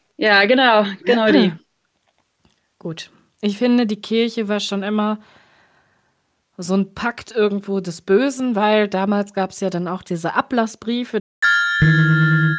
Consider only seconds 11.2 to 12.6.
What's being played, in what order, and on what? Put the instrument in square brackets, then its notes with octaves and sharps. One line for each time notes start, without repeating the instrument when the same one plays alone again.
[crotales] F6 G#6 A6
[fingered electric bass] D#3 E3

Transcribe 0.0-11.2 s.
Ja, genau, genau die. Gut. Ich finde, die Kirche war schon immer so ein Pakt irgendwo des Bösen, weil damals gab es ja dann auch diese Ablassbriefe,